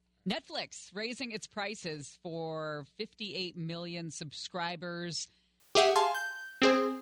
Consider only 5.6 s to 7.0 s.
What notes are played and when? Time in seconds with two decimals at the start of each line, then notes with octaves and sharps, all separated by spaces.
5.75 G4 G#4 E5 F#5
5.96 F5 G#5 A5 C6
6.14 G6
6.62 C4 G#4 C5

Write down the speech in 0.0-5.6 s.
Netflix raising its prices for 58 million subscribers,